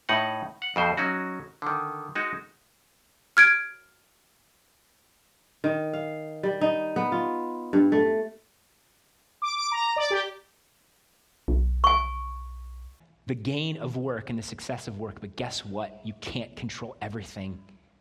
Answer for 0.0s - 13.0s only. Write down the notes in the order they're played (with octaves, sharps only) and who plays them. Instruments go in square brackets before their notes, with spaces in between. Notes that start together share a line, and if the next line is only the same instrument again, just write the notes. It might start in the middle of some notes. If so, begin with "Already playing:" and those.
[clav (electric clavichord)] A2 D#4 F#5
F#5
F2 B2 C5
F#3 C#4 D#4 F#4
D3 D#3
G#3 D#4 F#4
[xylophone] F6 G#6 D7
[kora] D#3
F5
G3
D#4
B3
F4
G2
A3
[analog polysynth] D6
D6
A#5
D5
G4
[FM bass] B1
[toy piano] G#5 C#6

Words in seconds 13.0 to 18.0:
the gain of work and the success of work. But guess what? You can't control everything.